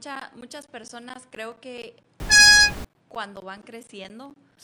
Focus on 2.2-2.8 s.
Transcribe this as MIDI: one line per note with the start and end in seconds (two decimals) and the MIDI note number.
2.31 2.66 80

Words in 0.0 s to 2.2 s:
muchas personas creo que